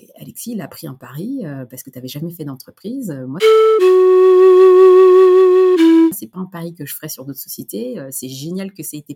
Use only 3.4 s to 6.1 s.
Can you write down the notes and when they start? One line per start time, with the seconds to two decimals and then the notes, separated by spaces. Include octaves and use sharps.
3.41 A4
3.80 F#4
5.77 E4